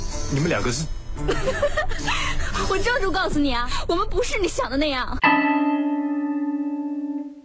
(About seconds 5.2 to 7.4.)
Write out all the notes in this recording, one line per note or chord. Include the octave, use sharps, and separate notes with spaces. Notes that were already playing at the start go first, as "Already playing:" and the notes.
C#4 D4 D#5 E5 A5 B5